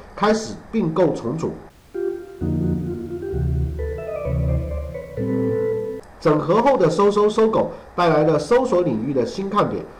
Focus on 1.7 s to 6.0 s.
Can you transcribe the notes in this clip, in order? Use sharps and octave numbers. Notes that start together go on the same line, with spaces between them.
F4 G4
F2 D3 F3 A#3 D#4 F#4
F#4
F4
F4
G4
D2 C3 E3 F#4
A4 B4
E5
D#5
D5
D2 C3 E3 B4 C#5
C5 D5
C5 D5
B4 C#5
A#2 G3 C4 A4 B4